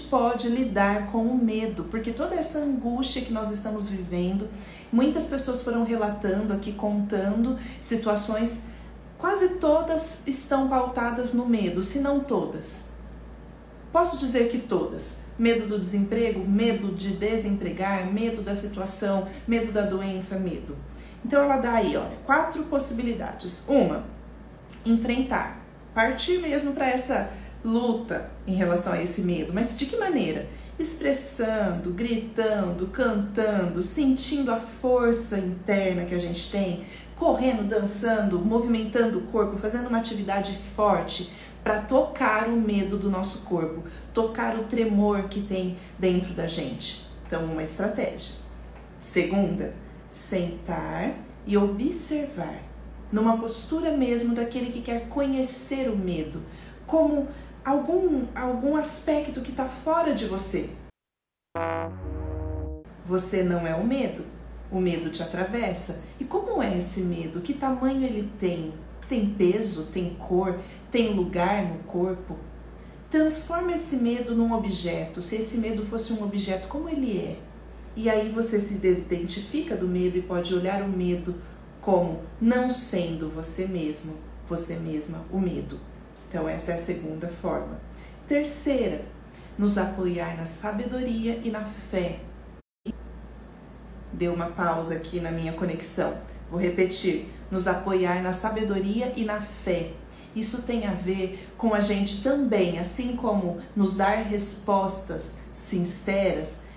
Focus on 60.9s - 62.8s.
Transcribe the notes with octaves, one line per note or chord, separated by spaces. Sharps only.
F#2 E3
C#2 D#3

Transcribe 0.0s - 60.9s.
pode lidar com o medo, porque toda essa angústia que nós estamos vivendo, muitas pessoas foram relatando aqui, contando situações, quase todas estão pautadas no medo, se não todas. Posso dizer que todas. Medo do desemprego, medo de desempregar, medo da situação, medo da doença, medo. Então ela dá aí, olha, quatro possibilidades. Uma, enfrentar, partir mesmo para essa luta em relação a esse medo. Mas de que maneira? Expressando, gritando, cantando, sentindo a força interna que a gente tem, correndo, dançando, movimentando o corpo, fazendo uma atividade forte para tocar o medo do nosso corpo, tocar o tremor que tem dentro da gente. Então, uma estratégia. Segunda, sentar e observar, numa postura mesmo daquele que quer conhecer o medo, como algum, algum aspecto que está fora de você.